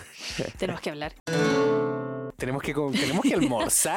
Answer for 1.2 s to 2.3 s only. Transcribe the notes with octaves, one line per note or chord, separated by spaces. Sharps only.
E3
D3
A3
C#4
C3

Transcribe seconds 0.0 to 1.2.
tenemos que hablar.